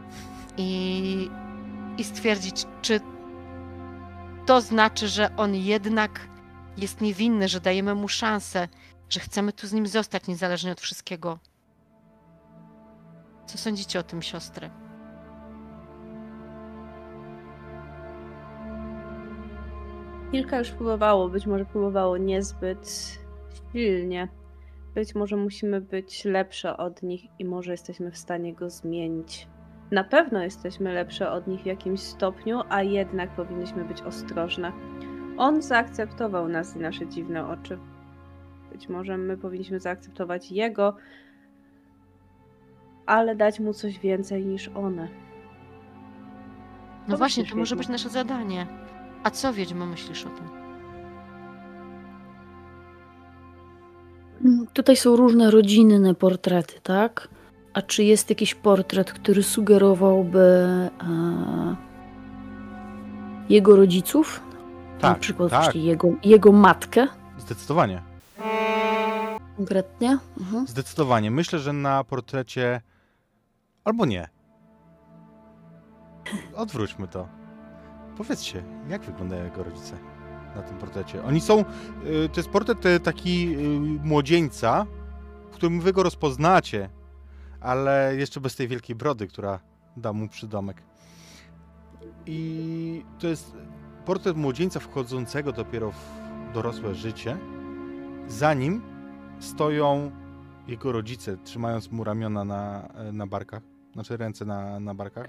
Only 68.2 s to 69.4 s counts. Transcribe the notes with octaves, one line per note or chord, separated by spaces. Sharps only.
G#3 A3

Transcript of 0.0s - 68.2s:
i, i stwierdzić, czy to znaczy, że on jednak jest niewinny, że dajemy mu szansę, że chcemy tu z nim zostać niezależnie od wszystkiego. Co sądzicie o tym, siostry? Kilka już próbowało, być może próbowało niezbyt silnie. Być może musimy być lepsze od nich i może jesteśmy w stanie go zmienić. Na pewno jesteśmy lepsze od nich w jakimś stopniu, a jednak powinniśmy być ostrożne. On zaakceptował nas i nasze dziwne oczy. Być może my powinniśmy zaakceptować jego, ale dać mu coś więcej niż one. No To właśnie, to może być nasze zadanie. A co, Wiedźmo, myślisz o tym? Tutaj są różne rodzinne portrety, tak? A czy jest jakiś portret, który sugerowałby e, jego rodziców? Na Tak, przykład tak, jego, jego matkę zdecydowanie.